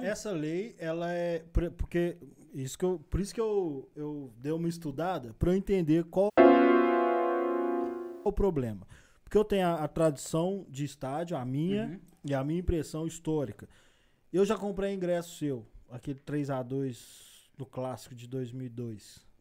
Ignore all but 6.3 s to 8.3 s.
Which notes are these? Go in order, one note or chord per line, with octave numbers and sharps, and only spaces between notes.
B3 C#4 F4 F#4 C5 E5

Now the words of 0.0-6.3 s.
é, essa lei, ela é. por- Porque. Isso que eu, por isso que eu, eu dei uma estudada para eu entender qual